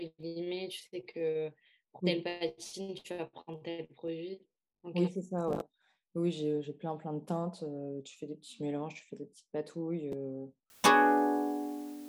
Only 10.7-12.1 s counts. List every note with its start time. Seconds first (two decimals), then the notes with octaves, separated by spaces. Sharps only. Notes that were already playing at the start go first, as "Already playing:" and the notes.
10.84 B3 D4 F#4 G#4 C#5